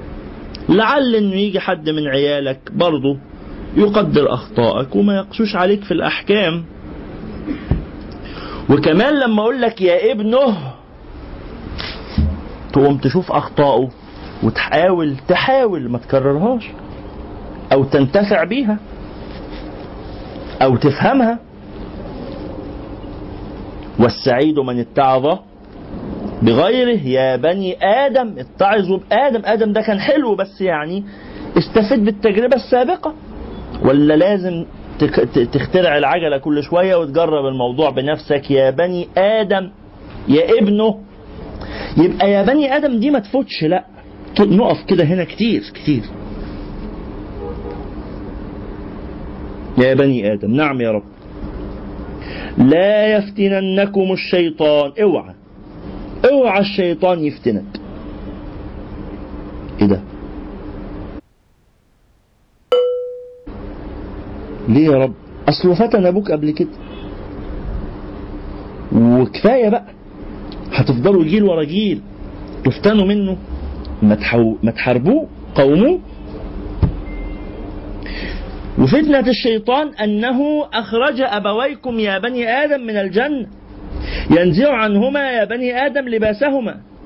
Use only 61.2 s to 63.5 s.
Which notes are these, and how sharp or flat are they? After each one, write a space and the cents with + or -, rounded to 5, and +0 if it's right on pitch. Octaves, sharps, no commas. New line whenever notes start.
B4 +5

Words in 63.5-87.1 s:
ليه يا رب؟ اصله فتن أبوك قبل كده. وكفاية بقى. هتفضلوا جيل ورا جيل. تفتنوا منه. ما تحاربوه. قوموه وفتنة الشيطان أنه أخرج أبويكم يا بني آدم من الجنة. ينزع عنهما يا بني آدم لباسهما